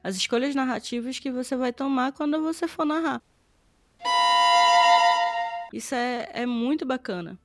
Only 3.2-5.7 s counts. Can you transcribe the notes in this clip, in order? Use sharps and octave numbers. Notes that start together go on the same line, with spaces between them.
F5 A#5 B5